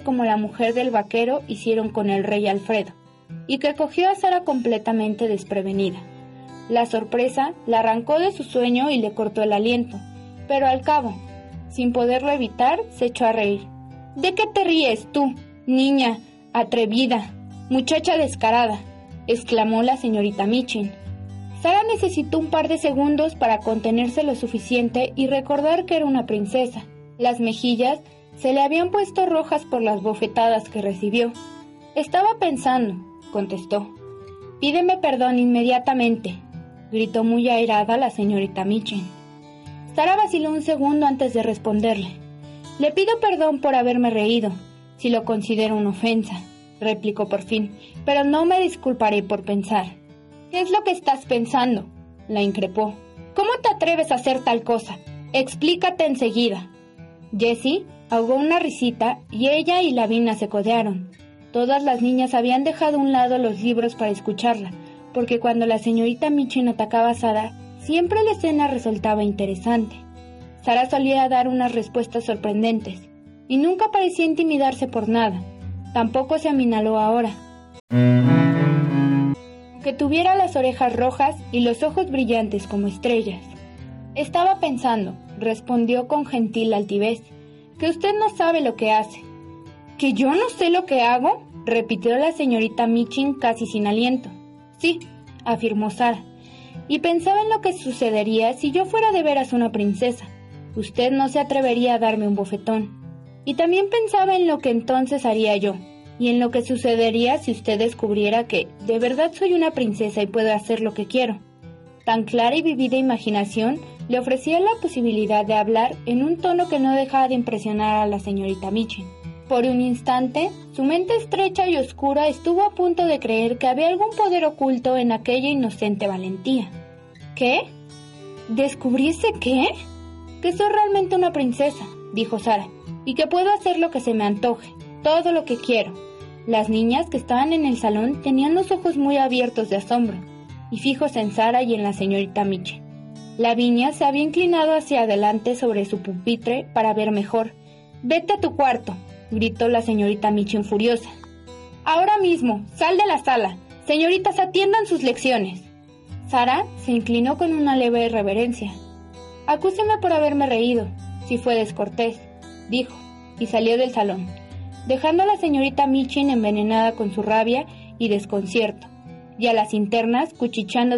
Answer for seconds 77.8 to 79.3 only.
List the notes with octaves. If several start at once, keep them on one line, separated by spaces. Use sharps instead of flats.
B2
C#3 E3
D3
C#3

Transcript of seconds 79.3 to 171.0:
que tuviera las orejas rojas y los ojos brillantes como estrellas. Estaba pensando, respondió con gentil altivez, que usted no sabe lo que hace. ¿Que yo no sé lo que hago? repitió la señorita Michin casi sin aliento. Sí, afirmó Sara, y pensaba en lo que sucedería si yo fuera de veras una princesa. Usted no se atrevería a darme un bofetón. Y también pensaba en lo que entonces haría yo, y en lo que sucedería si usted descubriera que de verdad soy una princesa y puedo hacer lo que quiero. Tan clara y vivida imaginación le ofrecía la posibilidad de hablar en un tono que no dejaba de impresionar a la señorita Michin. Por un instante, su mente estrecha y oscura estuvo a punto de creer que había algún poder oculto en aquella inocente valentía. ¿Qué? ¿Descubriese qué? Que soy realmente una princesa, dijo Sara, y que puedo hacer lo que se me antoje, todo lo que quiero. Las niñas que estaban en el salón tenían los ojos muy abiertos de asombro y fijos en Sara y en la señorita Miche. La viña se había inclinado hacia adelante sobre su pupitre para ver mejor. Vete a tu cuarto, gritó la señorita Michin furiosa. Ahora mismo, sal de la sala. Señoritas, atiendan sus lecciones. Sara se inclinó con una leve reverencia. Acúseme por haberme reído, si fue descortés, dijo, y salió del salón dejando a la señorita Michin envenenada con su rabia y desconcierto, y a las internas cuchicheando